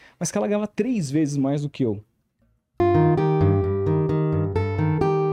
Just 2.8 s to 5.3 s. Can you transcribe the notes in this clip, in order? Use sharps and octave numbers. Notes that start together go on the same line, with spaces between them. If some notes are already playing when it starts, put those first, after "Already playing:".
Already playing: G2 F4
D#3
D#3 G4
G2
G2
D#3
D#3
G2
G2 A4
D#3
D#3 G4